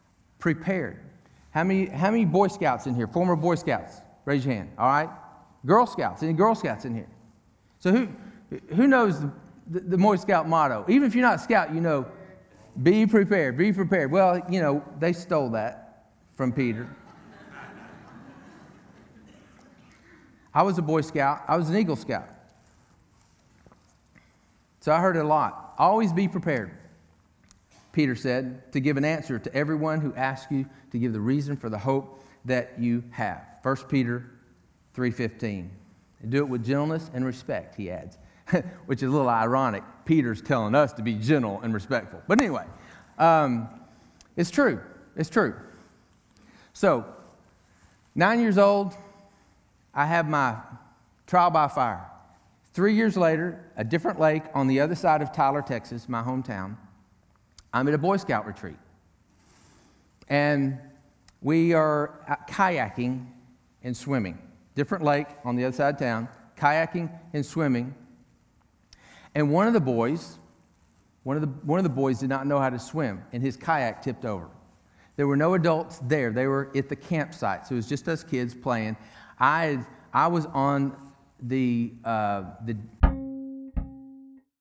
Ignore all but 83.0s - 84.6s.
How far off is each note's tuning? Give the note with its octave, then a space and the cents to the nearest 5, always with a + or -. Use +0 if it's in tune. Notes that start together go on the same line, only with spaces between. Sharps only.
C4 +45
C4 +40